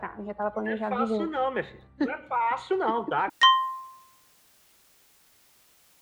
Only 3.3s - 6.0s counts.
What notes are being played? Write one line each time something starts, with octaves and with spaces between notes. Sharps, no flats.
C6 A#6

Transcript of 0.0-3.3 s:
cá. Eu já tava Não é planejado fácil não, minha filha. Não é fácil não, tá?